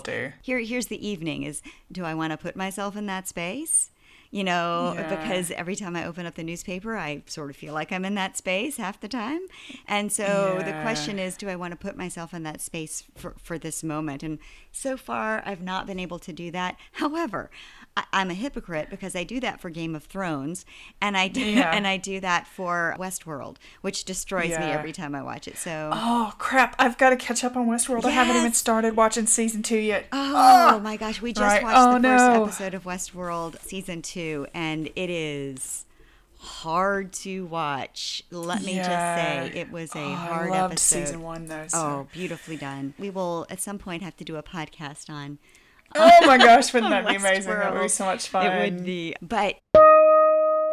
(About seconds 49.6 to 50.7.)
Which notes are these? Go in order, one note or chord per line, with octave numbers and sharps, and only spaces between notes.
D#5